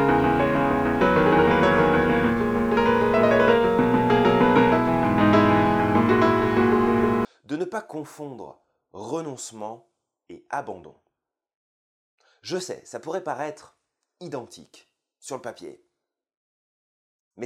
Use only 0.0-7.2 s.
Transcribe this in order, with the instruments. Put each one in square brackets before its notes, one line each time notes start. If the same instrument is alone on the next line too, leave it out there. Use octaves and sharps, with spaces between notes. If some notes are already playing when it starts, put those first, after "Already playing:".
Already playing: [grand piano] C#3 G#3 A#4
E2
E2
G#3 C#5
C#3
E2
E2
F#3 B4
D#3
G#4
E2
A#4
A#3 B4
F#3 C#5
D#3
E2
A#3
A#2
G#3
A#2
G#3
A#4
A#2 B4
G#3
E5
A#2
D#5
G#3 C#5
B4
A#3 A#4
F#3
B2
B2
A#3 G#4
F#3 A#4
B2 B4
B2 A#4
G#3 E4
E3
G#2
G#2 D#4
G#3 E4
E3
G#2
G#2
A#2 E4
G#3 F#4
A#2 E4
G#3
A#2 F#4
G#3
A#2
G#3